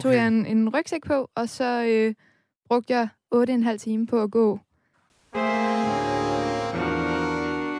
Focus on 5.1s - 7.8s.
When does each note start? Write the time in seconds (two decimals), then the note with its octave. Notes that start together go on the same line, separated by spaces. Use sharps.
5.35 A3 A#3 C4 G#4 C5 E5
5.83 D2 A2 C#4
6.73 E2 D3 F3 D4 F#4 A#4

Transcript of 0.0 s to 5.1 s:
tog jeg en, en rygsæk på, og så øh, brugte jeg 8,5 timer på at gå